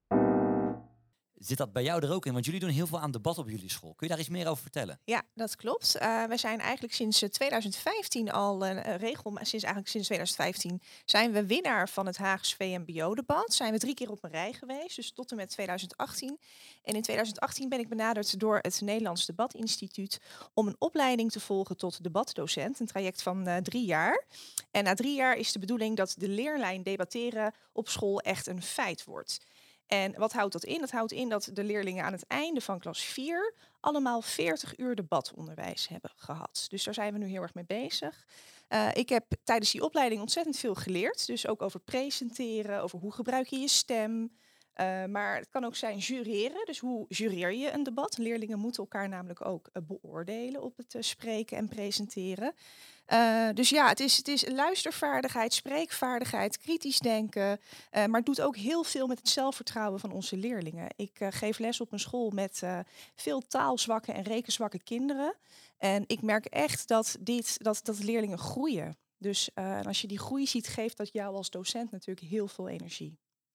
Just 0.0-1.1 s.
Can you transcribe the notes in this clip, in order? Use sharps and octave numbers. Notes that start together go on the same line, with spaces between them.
C2 A#2 G3 B3 D#4